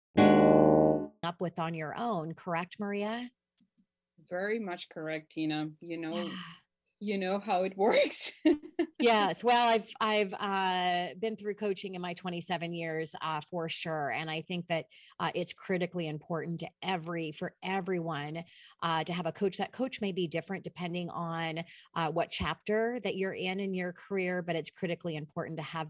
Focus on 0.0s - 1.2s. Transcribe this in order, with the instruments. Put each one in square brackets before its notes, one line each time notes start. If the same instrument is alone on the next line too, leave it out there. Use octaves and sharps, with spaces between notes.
[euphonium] D#2 [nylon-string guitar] G#3 D4 F#4